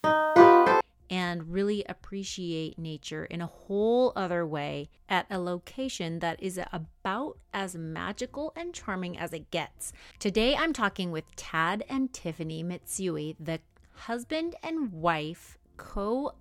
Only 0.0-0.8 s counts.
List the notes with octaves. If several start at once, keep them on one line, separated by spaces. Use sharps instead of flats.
D#4
B3 F4 G4 B4
A4 C5